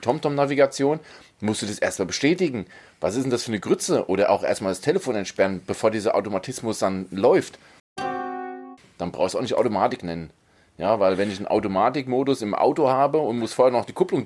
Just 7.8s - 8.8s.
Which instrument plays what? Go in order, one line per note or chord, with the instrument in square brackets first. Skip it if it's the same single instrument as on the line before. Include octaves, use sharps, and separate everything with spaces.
[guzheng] C4 G4 [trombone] F#4